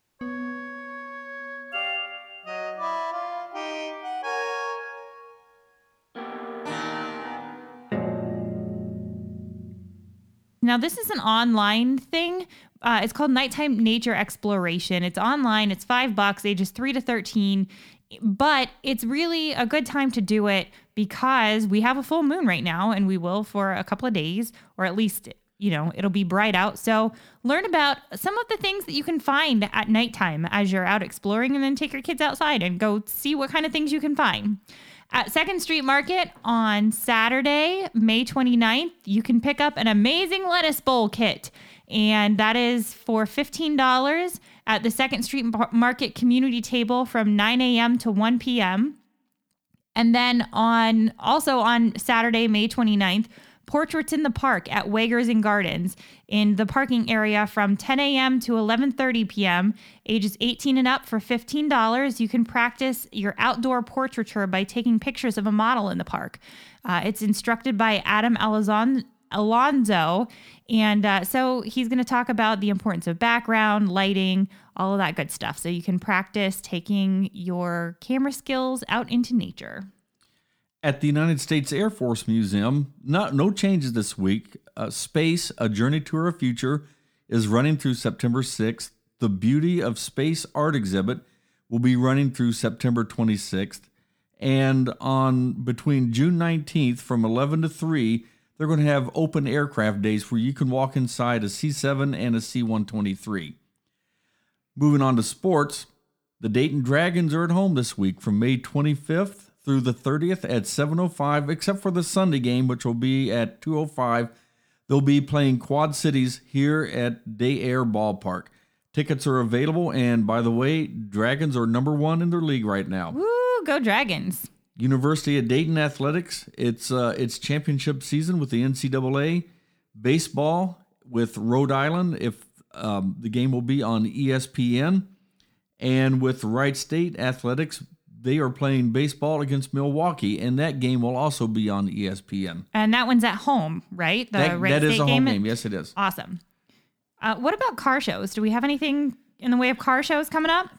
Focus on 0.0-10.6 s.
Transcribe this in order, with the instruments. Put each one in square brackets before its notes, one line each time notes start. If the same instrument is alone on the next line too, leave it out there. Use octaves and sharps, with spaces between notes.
[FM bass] B3 [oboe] C#5
[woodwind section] G4 D5 F5 [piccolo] F7
[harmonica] F#3 D#5
E4 D5
F4
D#4 G4 G5
F#5
A#4 C#5 G#5
[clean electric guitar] A#3 B3 G4
[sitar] A#2 D#3 D4
[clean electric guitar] B3
[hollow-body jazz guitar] F#2 A#2 F3 F#3 G#3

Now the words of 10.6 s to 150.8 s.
Now, this is an online thing, uh, it's called Nighttime Nature Exploration. It's online. It's five bucks, ages three to thirteen. But it's really a good time to do it because we have a full moon right now, and we will for a couple of days, or at least you know it'll be bright out. So learn about some of the things that you can find at nighttime as you're out exploring, and then take your kids outside and go see what kind of things you can find. At Second Street Market on Saturday, May 29th, you can pick up an amazing lettuce bowl kit and that is for $15 at the Second Street Market community table from 9 a.m. to 1 p.m. And then on also on Saturday, May 29th, Portraits in the Park at Wegerzyn Gardens in the parking area from 10 a.m. to 11:30 p.m. Ages 18 and up for $15. You can practice your outdoor portraiture by taking pictures of a model in the park. Uh, it's instructed by Adam Alazon Alonzo. And uh, so he's going to talk about the importance of background, lighting, all of that good stuff. So you can practice taking your camera skills out into nature. At the United States Air Force Museum, not, no changes this week. Uh, Space, A Journey to Our Future, is running through September 6th. The Beauty of Space art exhibit will be running through September 26th. And on between June 19th from 11 to 3, they're going to have open aircraft days where you can walk inside a C 7 and a C 123. Moving on to sports, the Dayton Dragons are at home this week from May 25th through the 30th at 7:05 except for the Sunday game which will be at 2:05. They'll be playing Quad Cities here at Day Air Ballpark. Tickets are available and by the way, Dragons are number 1 in their league right now. Woo, go Dragons. University of Dayton athletics. It's uh, it's championship season with the NCAA. Baseball with Rhode Island. If um, the game will be on ESPN, and with Wright State athletics, they are playing baseball against Milwaukee, and that game will also be on ESPN. And that one's at home, right? The That, Wright that is State a home game. Yes, it is. Awesome. Uh, what about car shows? Do we have anything in the way of car shows coming up?